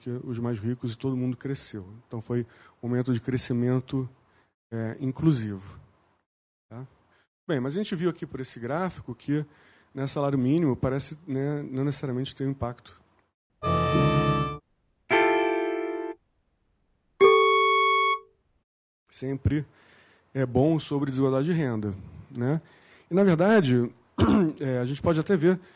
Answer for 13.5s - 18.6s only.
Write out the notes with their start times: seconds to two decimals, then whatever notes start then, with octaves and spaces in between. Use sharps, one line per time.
13.64 F1 A#2 E3 A4 D#5 D6
13.93 C#2 D3 D#3
15.11 E4 F4 G4 A4
17.21 G4 A4 C#6